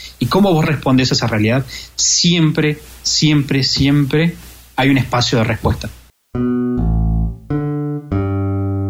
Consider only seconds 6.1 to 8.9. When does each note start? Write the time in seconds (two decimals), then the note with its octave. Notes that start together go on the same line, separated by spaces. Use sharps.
6.35 B2
6.78 A1
7.50 D3
8.12 G2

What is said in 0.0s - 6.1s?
y cómo vos respondes a esa realidad, siempre, siempre, siempre hay un espacio de respuesta.